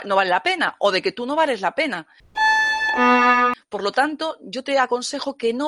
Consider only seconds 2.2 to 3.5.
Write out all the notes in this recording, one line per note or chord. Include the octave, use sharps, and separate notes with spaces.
A5
B3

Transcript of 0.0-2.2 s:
no vale la pena o de que tú no vales la pena.